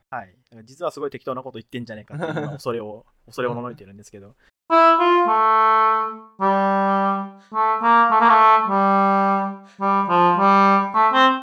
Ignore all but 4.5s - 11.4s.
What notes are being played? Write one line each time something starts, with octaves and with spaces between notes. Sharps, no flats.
E4
F4
A3
G3
A3
A#3
A3
A#3
A3
G3
G3
F3
G3
A3
C4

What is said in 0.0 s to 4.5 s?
はい。実はすごい適当なこと言ってんじゃねえかっ恐れを、恐れをののいてるんですけど。